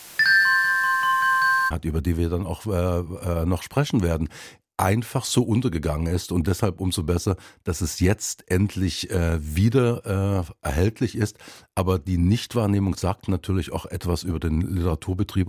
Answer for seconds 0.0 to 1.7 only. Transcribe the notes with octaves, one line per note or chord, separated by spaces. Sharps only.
A6
G6
C6
G6
C6
C6
G6
G6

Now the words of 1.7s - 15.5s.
hat, über die wir dann auch äh, äh, noch sprechen werden, einfach so untergegangen ist und deshalb umso besser, dass es jetzt endlich äh, wieder äh, erhältlich ist. Aber die Nichtwahrnehmung sagt natürlich auch etwas über den Literaturbetrieb